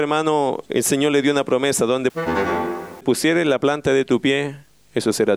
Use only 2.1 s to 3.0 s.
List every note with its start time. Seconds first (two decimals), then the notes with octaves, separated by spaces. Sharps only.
2.17 E3
2.26 E2
2.35 G2
2.44 F2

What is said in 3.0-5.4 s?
pusieres la planta de tu pie, eso será